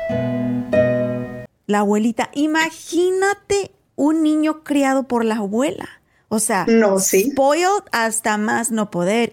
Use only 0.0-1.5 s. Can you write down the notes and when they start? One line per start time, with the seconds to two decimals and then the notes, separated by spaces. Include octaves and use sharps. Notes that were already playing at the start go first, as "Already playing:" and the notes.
Already playing: E5
0.09 B2 G#3 B3
0.72 B2 G#3 B3 D#5